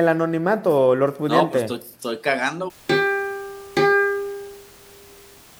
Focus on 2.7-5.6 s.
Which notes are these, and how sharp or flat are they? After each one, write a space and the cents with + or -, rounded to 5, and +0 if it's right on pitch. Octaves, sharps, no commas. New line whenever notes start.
G4 +20
G4 +40